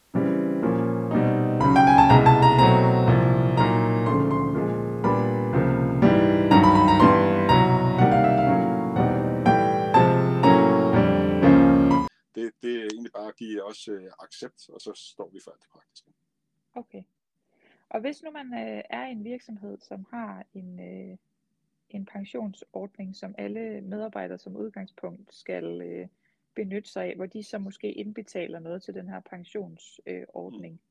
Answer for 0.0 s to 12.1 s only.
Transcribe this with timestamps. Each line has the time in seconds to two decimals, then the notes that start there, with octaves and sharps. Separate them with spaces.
0.14 C#3 E3 G3 C4
0.62 A#2 F3 A#3 C#4
1.11 B2 G3 C4 D#4
1.60 C#2 C#3 F#3 B5
1.76 G5
1.87 G#5
1.98 A5
2.10 C2 B2 G#3 A#5
2.26 A5
2.42 A#5
2.58 B2 F#3 A3 C4 A#5
3.08 C2 A#2 F3
3.57 A#2 F#3 A#3 D#4 A#5
4.06 D2 C#3 F3 A3 D4 C6
4.31 C6
4.55 A#2 F3 G#3
5.04 A#2 G3 B3 D4 B5
5.53 C#2 C3 F3 A#3
6.02 G#2 E3 G3
6.51 G2 D#3 F#3 A#5
6.64 B5
6.75 B5
6.88 A#5
7.00 G2 E3 G3 B3 C6
7.49 C2 B2 F#3 A#5
7.98 C3 D#3 G3 A#3 D#4 F#5
8.11 F5
8.24 E5
8.38 F5
8.47 A2 F#3 A#3 C#4
8.96 E2 B2 G3 C4 D#4 F#5
9.45 A2 E3 G3 G5
9.94 C3 F3 G#3 C4 A5
10.43 A2 F#3 A#3 C#4 A#5
10.93 F2 D3 G3
11.42 C#2 C#3 F3 A#3 C#4
11.91 B5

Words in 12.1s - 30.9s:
det, det er egentlig bare at give os øh, accept, og så står vi for alt det praktiske. Okay. Og hvis nu man øh, er en virksomhed, som har en, øh, en pensionsordning, som alle medarbejdere som udgangspunkt skal øh, benytte sig af, hvor de så måske indbetaler noget til den her pensionsordning, øh, mm.